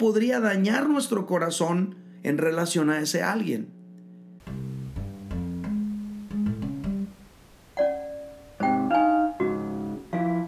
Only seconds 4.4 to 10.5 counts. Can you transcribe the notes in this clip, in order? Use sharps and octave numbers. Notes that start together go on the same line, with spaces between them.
C2
G2
F2
G#3
G#3
A2
C#3
G3
C#4 D5 F#5
G#2 C3 C5 G5
D4 D#4 F5 G#5
G#2 C#3 F#4
F3 E4 F5